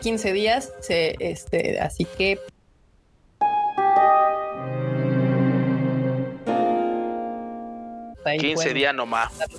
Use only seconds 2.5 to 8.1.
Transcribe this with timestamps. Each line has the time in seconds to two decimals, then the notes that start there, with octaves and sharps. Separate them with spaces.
3.41 G#5
3.78 G4
3.96 D#5
4.54 C3 D#3 F#3 C4 C#4 C5
6.46 A#3 C4 D4 D#4 F4 G#4